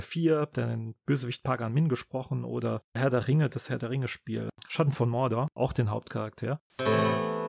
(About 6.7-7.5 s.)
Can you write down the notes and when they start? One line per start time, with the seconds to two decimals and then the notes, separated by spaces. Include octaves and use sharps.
6.79 C3
6.85 A2
6.92 E3
6.98 A3
7.05 B3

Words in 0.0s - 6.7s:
4, den Bösewicht Pagan Min gesprochen oder Herr der Ringe, das Herr der Ringe Spiel, Schatten von Mordor, auch den Hauptcharakter.